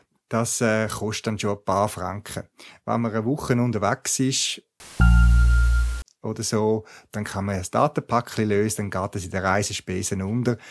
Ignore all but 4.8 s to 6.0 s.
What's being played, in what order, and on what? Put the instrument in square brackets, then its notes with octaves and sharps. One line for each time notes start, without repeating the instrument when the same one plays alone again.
[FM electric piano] A#1 F6